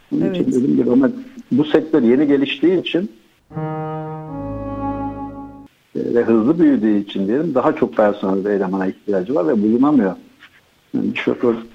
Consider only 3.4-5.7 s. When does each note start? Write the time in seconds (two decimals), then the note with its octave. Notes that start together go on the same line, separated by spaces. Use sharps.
3.53 D#3
4.30 G#1 C#4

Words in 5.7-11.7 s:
e, ve hızlı büyüdüğü için diyelim daha çok personel ve elemana ihtiyacı var ve bulunamıyor. Yani bir şoför